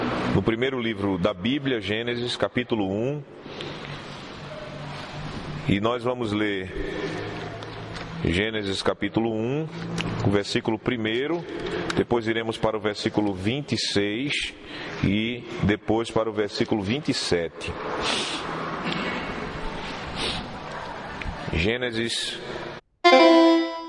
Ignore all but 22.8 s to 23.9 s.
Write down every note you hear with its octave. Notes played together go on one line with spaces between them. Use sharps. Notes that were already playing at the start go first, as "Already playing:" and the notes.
F4
C4
E4